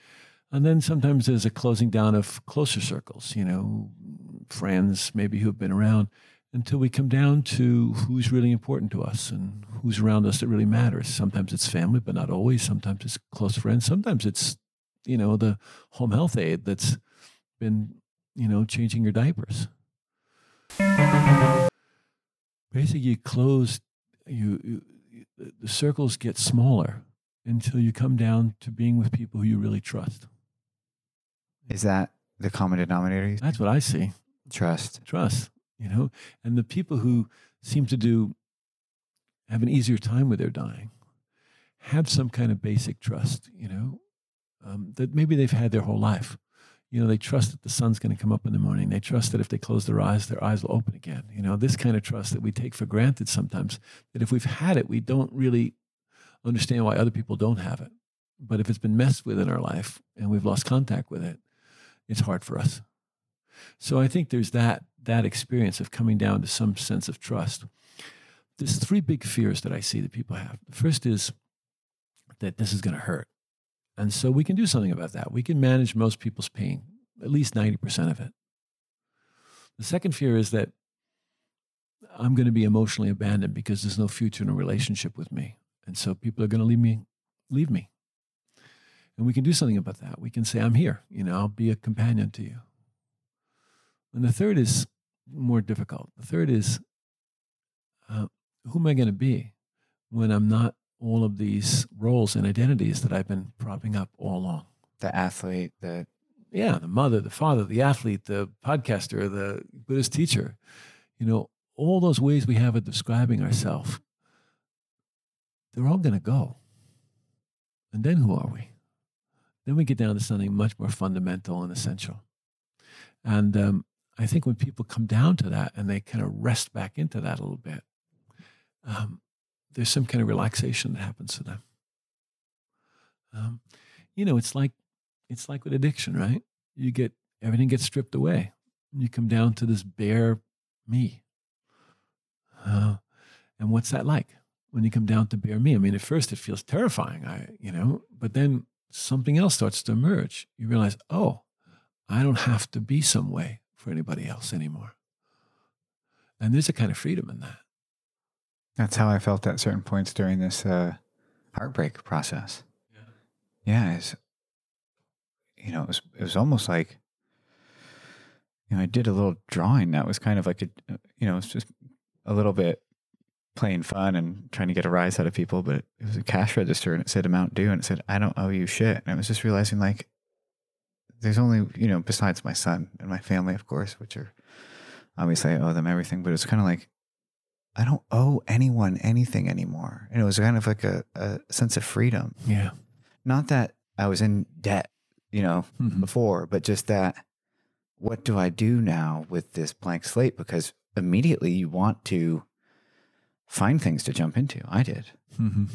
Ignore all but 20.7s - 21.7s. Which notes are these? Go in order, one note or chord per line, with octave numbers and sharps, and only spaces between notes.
G3
D3 F#3
D3
C#3 F3
C3